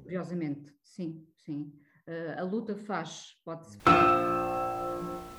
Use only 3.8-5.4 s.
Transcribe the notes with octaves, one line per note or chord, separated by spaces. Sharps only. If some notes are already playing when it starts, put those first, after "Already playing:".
A#1 F3 E6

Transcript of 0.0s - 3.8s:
curiosamente, sim, sim. Uh, a luta faz, pode-se hum.